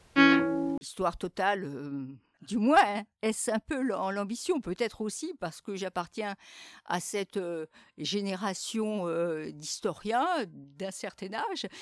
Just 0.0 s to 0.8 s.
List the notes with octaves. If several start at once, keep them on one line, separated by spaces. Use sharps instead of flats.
E3 C#4
C#4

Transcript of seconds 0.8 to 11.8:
Histoire totale, euh, du moins, est-ce un peu l'ambition? Peut-être aussi parce que j'appartiens à cette euh, génération euh, d'historiens d'un certain âge